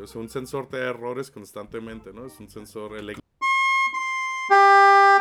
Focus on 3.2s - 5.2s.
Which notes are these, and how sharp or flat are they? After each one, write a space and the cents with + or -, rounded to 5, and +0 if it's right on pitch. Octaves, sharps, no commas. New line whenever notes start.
C6 +45
C6 +5
G4 +20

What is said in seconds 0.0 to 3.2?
O sea, un sensor te da errores constantemente, ¿no? Es un sensor eléctrico.